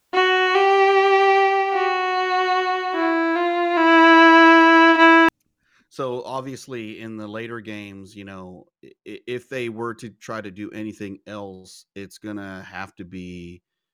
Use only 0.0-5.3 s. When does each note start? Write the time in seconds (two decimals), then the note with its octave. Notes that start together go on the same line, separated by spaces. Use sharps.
0.14 F#4
0.55 G4
1.74 F#4
2.95 E4
3.36 F4
3.77 E4
4.98 E4